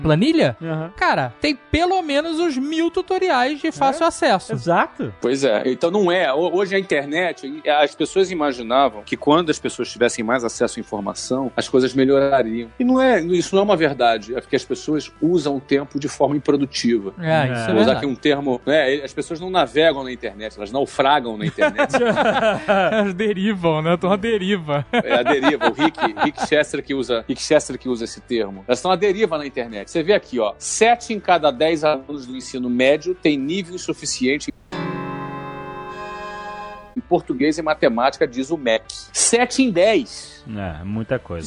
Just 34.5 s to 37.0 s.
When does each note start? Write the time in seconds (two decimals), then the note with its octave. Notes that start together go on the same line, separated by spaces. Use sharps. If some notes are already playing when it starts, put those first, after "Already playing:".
34.72 C#3 E3 F#3 G#3 D4 E4 C5
35.90 D#5 G#5